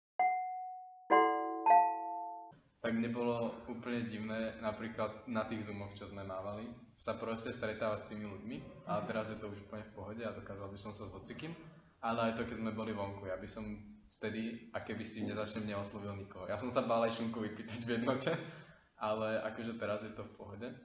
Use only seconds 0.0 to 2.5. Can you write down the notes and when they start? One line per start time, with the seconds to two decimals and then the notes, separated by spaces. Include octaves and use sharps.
0.19 F#5
1.10 E4 F#4 A4 D5 F#5 C6
1.66 F5 A5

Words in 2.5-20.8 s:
tak mne bolo úplne divné napríklad na tých zoomoch, čo sme mávali, sa proste stretávať s tými ľuďmi a teraz je to už úplne v pohode a dokázal by som sa s hocikým. Ale aj to, keď sme boli vonku, ja by som vtedy a keby s tým nezačnem neoslovil nikoho. Ja som sa bál aj šunku vypýtať v jednote, ale akože teraz je to v pohode.